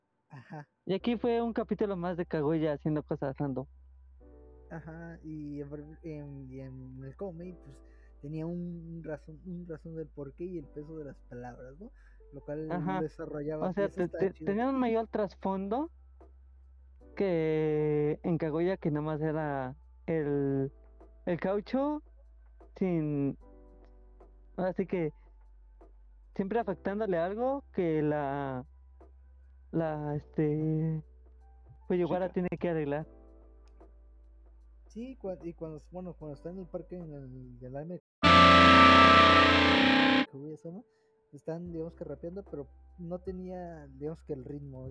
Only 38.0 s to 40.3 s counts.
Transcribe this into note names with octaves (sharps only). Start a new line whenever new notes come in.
F2 C4 D4 E5 D6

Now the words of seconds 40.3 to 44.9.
Kaguya-sama, están, digamos que rapeando, pero no tenía, digamos que el ritmo.